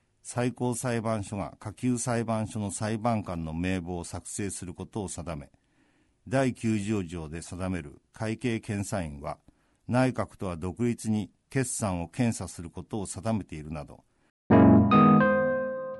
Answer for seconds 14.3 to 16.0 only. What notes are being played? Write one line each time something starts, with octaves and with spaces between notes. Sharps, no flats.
F#2 A#2 G#3 A#3 C#4 E4
D#3 G#3 B3 D#6
C5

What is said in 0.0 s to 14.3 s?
最高裁判所が下級裁判所の裁判官の名簿を作成することを定め 第90条で定める会計検査院は 内閣とは独立に決算を検査することを定めているなど